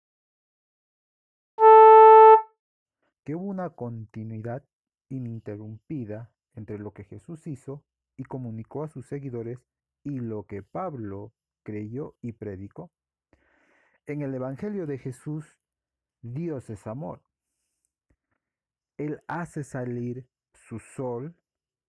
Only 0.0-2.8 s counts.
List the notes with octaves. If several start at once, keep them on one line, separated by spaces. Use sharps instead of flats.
A4